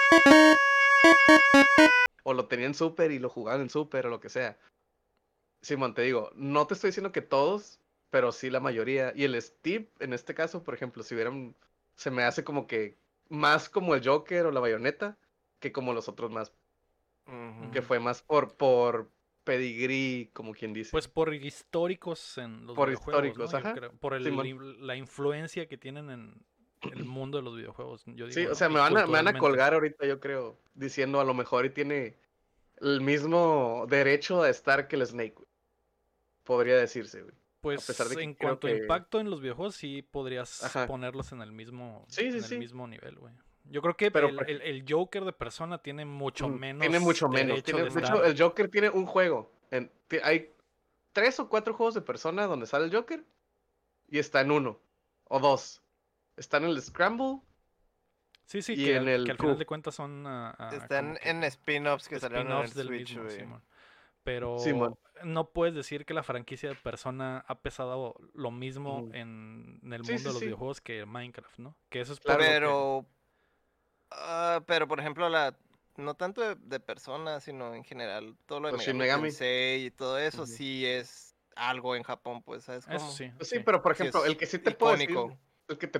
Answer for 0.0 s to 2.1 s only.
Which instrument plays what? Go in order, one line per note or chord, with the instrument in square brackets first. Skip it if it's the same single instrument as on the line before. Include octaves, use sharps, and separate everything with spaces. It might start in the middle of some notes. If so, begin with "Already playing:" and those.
Already playing: [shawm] C#5
[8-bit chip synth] E4
C#4
[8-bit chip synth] D#4 [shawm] C#5
[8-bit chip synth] E4
D#4
C#4
[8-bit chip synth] D#4 [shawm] B4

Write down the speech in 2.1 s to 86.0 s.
O lo tenía en super y lo jugaba en super o lo que sea. Simón, te digo, no te estoy diciendo que todos, pero sí la mayoría. Y el Steve, en este caso, por ejemplo, si hubieran, se me hace como que más como el Joker o la bayoneta que como los otros más que fue más por, por pedigrí, como quien dice. Pues por históricos en los Por históricos, ajá. creo. Por el- la influencia que tienen en el mundo de los videojuegos. Yo digo, sí, o sea, me van, a, me van a colgar ahorita, yo creo, diciendo a lo mejor y tiene el mismo derecho a estar que el Snake, güey. Podría decirse, güey. Pues a pesar de que en cuanto a que- impacto en los videojuegos, sí podrías Ajá. ponerlos en el mismo, Sí, sí, en sí. el mismo nivel, güey. Yo creo que Pero, el, el- el Joker de persona tiene mucho Mm, menos. Tiene mucho menos. Tiene- de de estar. hecho, el Joker tiene un juego. En- hay tres o cuatro juegos de persona donde sale el Joker y está en uno o dos. Está en el Scramble. Sí, sí, y que, en al- el que al final de cuentas son. ah, ah, Están en spin-offs que salieron en el spin-offs del Switch, mismo. Pero no puedes decir que la franquicia de Persona ha pesado lo mismo en, en el Sí, mundo sí, de los sí. videojuegos que Minecraft, ¿no? Que eso es Claro por que- pero, ah, pero por ejemplo, la no tanto de, de personas, sino en general, todo lo de Shin Megami Megami. Tensei y todo eso sí es algo en Japón, pues, ¿sabes cómo? Eso sí. Pues sí, pero por Sí, ejemplo, el que sí te puedo decir. El que te